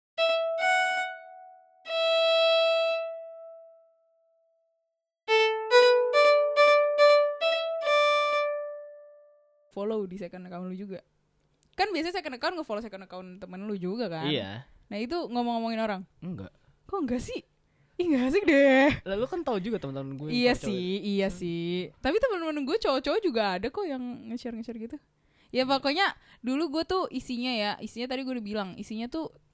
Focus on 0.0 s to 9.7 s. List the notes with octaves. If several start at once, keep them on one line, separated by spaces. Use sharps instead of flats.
E5
F#5
E5
A4
B4
D5
D5
D5
E5
D5